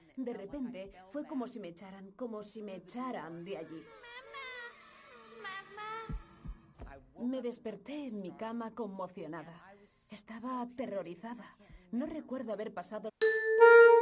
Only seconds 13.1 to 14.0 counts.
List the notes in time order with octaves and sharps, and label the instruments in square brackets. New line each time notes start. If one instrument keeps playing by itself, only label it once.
[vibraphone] A4
[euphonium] A#4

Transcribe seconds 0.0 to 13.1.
De repente fue como si me echaran, como si me echaran de allí. Me desperté en mi cama conmocionada. Estaba aterrorizada. No recuerdo haber pasado